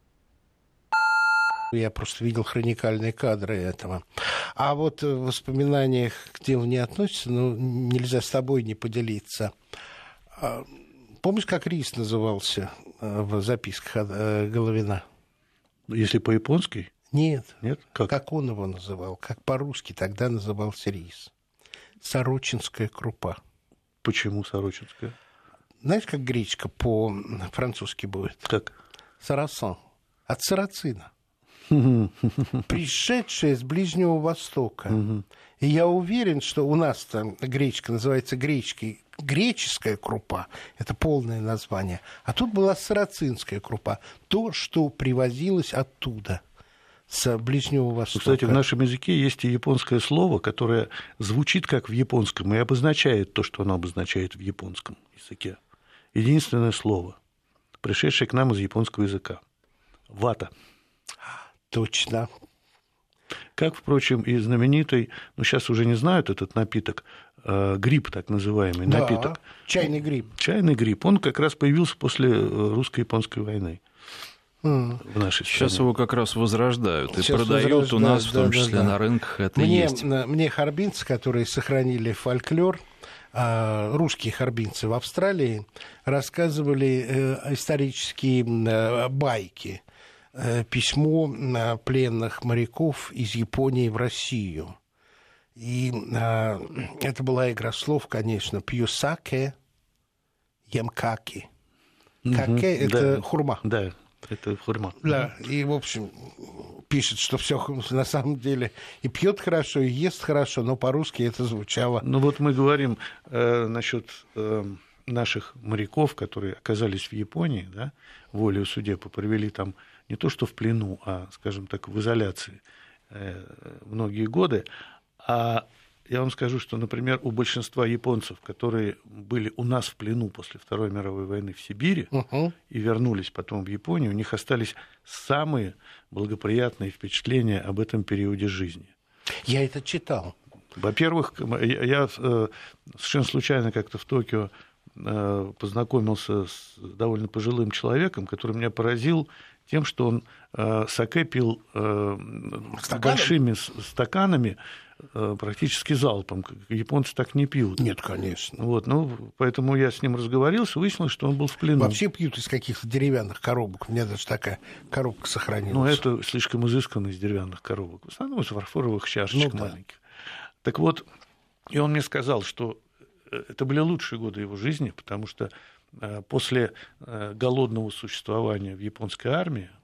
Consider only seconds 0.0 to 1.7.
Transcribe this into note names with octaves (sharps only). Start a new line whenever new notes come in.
A5 F6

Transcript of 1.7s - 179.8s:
я просто видел хроникальные кадры этого. А вот в воспоминаниях к делу не относится, ну, нельзя с тобой не поделиться. А, Помнишь, как рис назывался э, в записках э, Головина? Если по-японски, Нет. нет? Как? Как он его называл? Как по-русски тогда назывался рис? Сорочинская крупа. Почему Сорочинская? Знаешь, как гречка по-французски будет? Как? Сарасан. От сарацина. Пришедшая с Ближнего Востока. И я уверен, что у нас там гречка называется гречкой. Греческая крупа– это полное название. А тут была сарацинская крупа. То, что привозилось оттуда, с Ближнего Востока. Кстати, в нашем языке есть и японское слово, которое звучит как в японском и обозначает то, что оно обозначает в японском языке. Единственное слово, пришедшее к нам из японского языка. Вата. Точно. Как, впрочем, и знаменитый, ну, сейчас уже не знают этот напиток, э, гриб так называемый, Да, напиток. чайный гриб. Чайный гриб, он как раз появился после э, русско-японской войны в нашей Сейчас стране. его как раз возрождают и Сейчас продают у нас, возрождают, в том да, числе да, да. на рынках, это мне, есть. на- мне харбинцы, которые сохранили фольклор, русские харбинцы в Австралии, рассказывали э, исторические э, байки, э, письмо э, пленных моряков из Японии в Россию. И э, это была игра слов, конечно, пью саке, ем каки. Каке– это Да. хурма. Да, это хурма. Да, и, в общем, пишет, что все на самом деле и пьет хорошо, и ест хорошо, но по-русски это звучало. Ну вот мы говорим э, насчет э, наших моряков, которые оказались в Японии, да, волею судеб, и провели там не то что в плену, а, скажем так, в изоляции э, многие годы. А я вам скажу, что, например, у большинства японцев, которые были у нас в плену после Второй мировой войны в Сибири Мгм. и вернулись потом в Японию, у них остались самые благоприятные впечатления об этом периоде жизни. Я это читал. Во-первых, я э, совершенно случайно как-то в Токио познакомился с довольно пожилым человеком, который меня поразил тем, что он э, саке пил э, Стаканом? большими стаканами э, практически залпом. Японцы так не пьют. Нет, конечно. Вот, ну, поэтому я с ним разговорился, выяснилось, что он был в плену. Вообще пьют из каких-то деревянных коробок. У меня даже такая коробка сохранилась. Ну, это слишком изысканно из деревянных коробок. В основном из фарфоровых чашечек Ну да. маленьких. Так вот, и он мне сказал, что э, это были лучшие годы его жизни, потому что э, после э, голодного существования в японской армии,